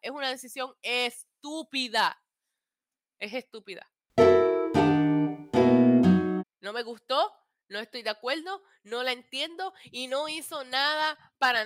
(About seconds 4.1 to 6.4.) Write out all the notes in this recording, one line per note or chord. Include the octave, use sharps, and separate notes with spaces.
E4 F#4 G4 A4 A#4 E5
D#3 D4 G4 F5 F#5 A5
B2 A#3 B3 E4 F#4
F#3 D#4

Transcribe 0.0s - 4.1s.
Es una decisión estúpida. Es estúpida.